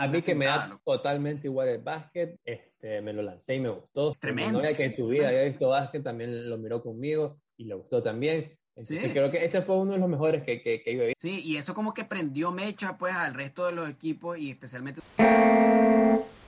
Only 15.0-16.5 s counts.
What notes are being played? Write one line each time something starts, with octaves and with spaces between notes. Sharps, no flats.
A3 A#3 C4